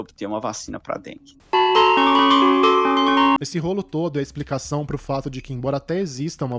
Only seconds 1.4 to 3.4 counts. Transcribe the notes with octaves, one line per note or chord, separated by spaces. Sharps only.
F#4 A5 B5
A4 A#5 C6
C#4 C#6
D6
C#4 B5 C#6
C6 D6
F#4
A4 C6 D6
C#4
C6
C#4 C#6
A#5 C6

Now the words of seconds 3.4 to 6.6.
Esse rolo todo é a explicação para o fato de que, embora até exista uma